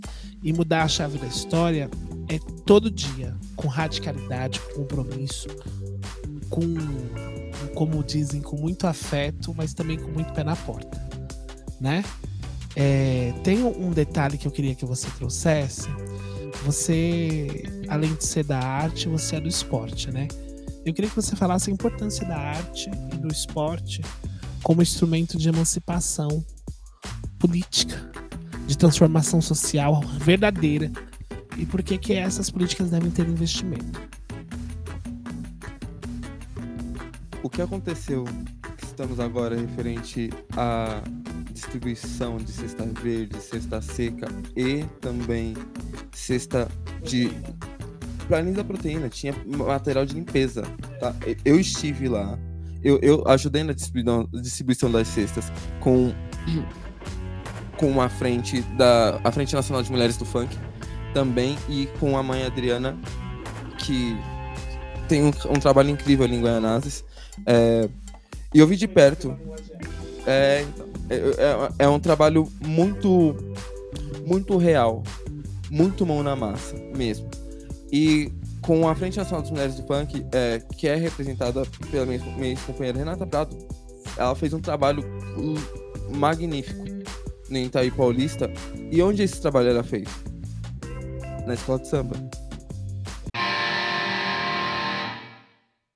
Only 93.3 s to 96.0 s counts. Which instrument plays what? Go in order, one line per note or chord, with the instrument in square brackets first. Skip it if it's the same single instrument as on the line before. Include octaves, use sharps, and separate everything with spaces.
[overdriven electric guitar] A#2 G3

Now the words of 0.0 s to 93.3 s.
E mudar a chave da história é todo dia, com radicalidade, com compromisso, com, como dizem, com muito afeto, mas também com muito pé na porta, né? É, tem um detalhe que eu queria que você trouxesse. Você, além de ser da arte, você é do esporte, né? Eu queria que você falasse a importância da arte e do esporte como instrumento de emancipação política, de transformação social verdadeira. E por que que essas políticas devem ter investimento? O que aconteceu que estamos agora referente à distribuição de cesta verde, cesta seca e também cesta de planilha da proteína, tinha material de limpeza, tá? Eu estive lá, eu, eu ajudei na distribuição das cestas com com a frente da a frente nacional de mulheres do funk também e com a mãe Adriana que tem um, um trabalho incrível ali em Guianazes é, e eu vi de perto. É, é, é, é um trabalho muito muito real muito mão na massa mesmo. E com a Frente Nacional das Mulheres do Funk, é, que é representada pela minha, minha companheira Renata Prado, ela fez um trabalho magnífico no Itaí Paulista. E onde esse trabalho ela fez? Na escola de samba.